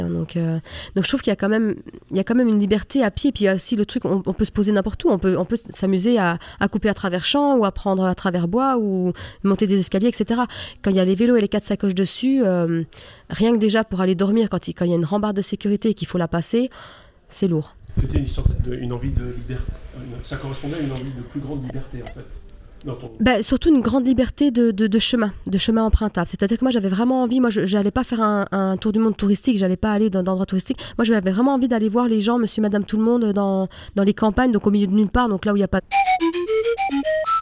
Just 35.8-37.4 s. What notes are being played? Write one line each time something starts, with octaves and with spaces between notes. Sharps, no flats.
G5
F#5
E4
F4
A4
A#4
G5
C#4
D#5
E6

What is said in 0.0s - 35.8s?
Hein. donc, donc, je trouve qu'il y a quand même, y a quand même une liberté à pied. Et puis, il y a aussi le truc, on, peut se poser n'importe où. On peut, on peut s'amuser à, couper à travers champs ou à prendre à travers bois ou monter des escaliers, etc. Quand il y a les vélos et les quatre sacoches dessus, rien que déjà pour aller dormir, quand il, quand il y a une rambarde de sécurité et qu'il faut la passer, c'est lourd. C'était une histoire de, une envie de liberté. Ça correspondait à une envie de plus grande liberté en fait. Bah, surtout une grande liberté de, de, chemin, de chemin empruntable. C'est-à-dire que moi j'avais vraiment envie, moi je n'allais pas faire un, tour du monde touristique, j'allais pas aller dans d'endroits touristiques. Moi j'avais vraiment envie d'aller voir les gens, monsieur, madame, tout le monde dans, dans les campagnes, donc au milieu de nulle part, donc là où il n'y a pas